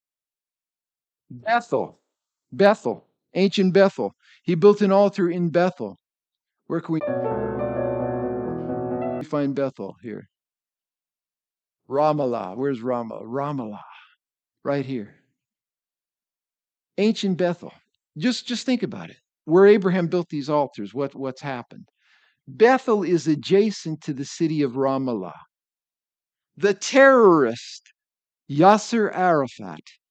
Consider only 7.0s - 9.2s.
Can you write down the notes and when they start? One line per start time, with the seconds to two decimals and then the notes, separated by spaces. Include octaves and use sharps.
7.01 D5
7.07 B2 C#5
7.24 A4
7.31 C#2
7.42 A4
7.54 B2
7.59 D5
7.76 B2 C#5
8.00 B2
8.23 B2
8.46 E2
8.69 B2
8.91 B2
9.01 E5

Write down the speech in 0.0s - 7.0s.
Bethel, Bethel, ancient Bethel. He built an altar in Bethel. Where can we